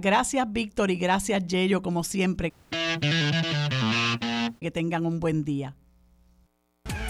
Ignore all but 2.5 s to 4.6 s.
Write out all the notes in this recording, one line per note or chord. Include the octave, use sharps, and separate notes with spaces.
E3
D3
E3
D3
E3
E3
D3
C3
A2
A#2
A#2